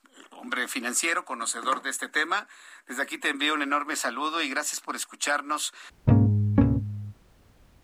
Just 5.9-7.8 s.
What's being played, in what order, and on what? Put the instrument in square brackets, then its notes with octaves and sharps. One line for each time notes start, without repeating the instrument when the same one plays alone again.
[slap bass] C#2 B2 A#3 C#4 [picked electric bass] G#2
[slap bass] C#2 B2 A#3 C#4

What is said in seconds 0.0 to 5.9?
hombre financiero, conocedor de este tema. Desde aquí te envío un enorme saludo y gracias por escucharnos